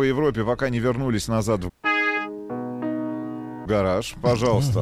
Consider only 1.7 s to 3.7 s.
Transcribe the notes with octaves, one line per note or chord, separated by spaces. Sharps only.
D#4 G#4
G#3
B2
D#4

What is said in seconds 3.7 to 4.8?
гараж. Пожалуйста.